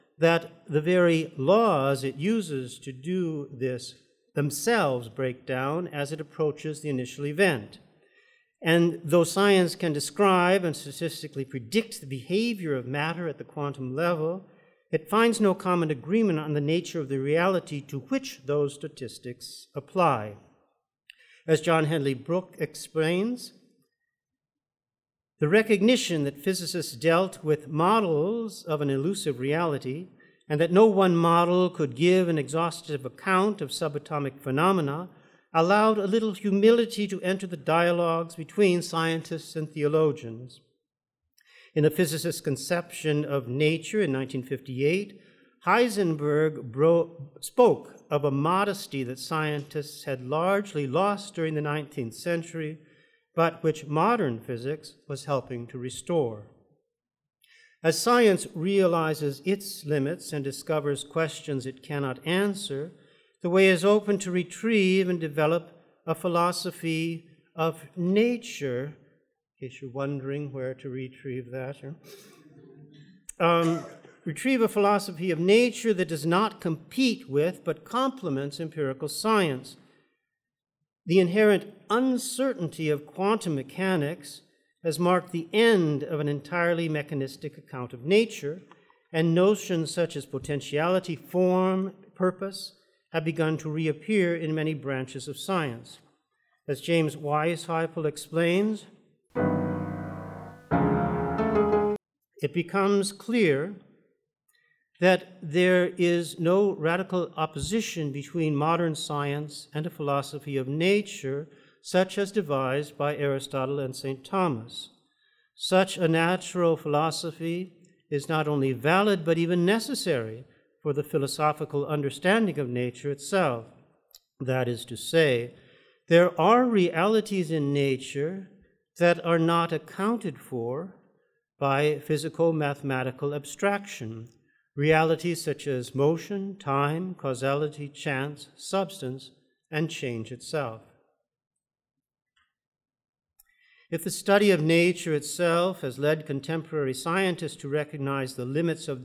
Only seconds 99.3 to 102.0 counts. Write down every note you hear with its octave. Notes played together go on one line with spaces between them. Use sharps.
G1 G2 D#3 F#3 B3 B4
E1 D2 C#3 F3 G#3
A3 A4
G#3 G#4
G#3 G#4